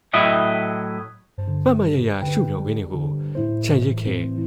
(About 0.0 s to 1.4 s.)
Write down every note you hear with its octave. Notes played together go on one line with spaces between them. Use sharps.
A2 F#3 E4 D#5 E5 G5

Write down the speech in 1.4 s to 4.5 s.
မှတ်မှတ်ရရရှုမြော်ခွင်းတွေကိုခြံရစ်ခဲ့